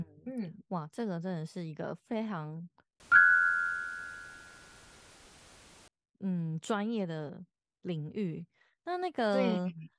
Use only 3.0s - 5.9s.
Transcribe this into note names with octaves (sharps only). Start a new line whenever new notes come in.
F6 F#6 G#6